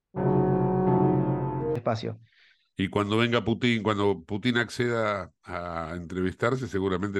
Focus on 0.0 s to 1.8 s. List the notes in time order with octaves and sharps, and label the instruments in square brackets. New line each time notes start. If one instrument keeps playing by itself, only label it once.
[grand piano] F1 F2 C#3 A3 D#4 [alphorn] F#3
[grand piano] F1 F2 C#3 A3 D#4
D#3 A#3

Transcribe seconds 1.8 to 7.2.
espacio. Y cuando venga Putin, cuando Putin acceda a entrevistarse, seguramente